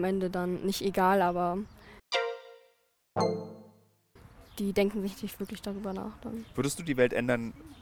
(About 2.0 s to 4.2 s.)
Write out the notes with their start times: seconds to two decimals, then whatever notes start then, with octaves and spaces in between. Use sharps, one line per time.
2.12 A#4 C5 F5 A#5 B5 D6
3.16 G#2 D#3 F3 A3 C7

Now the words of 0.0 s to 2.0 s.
Ende dann nicht egal, aber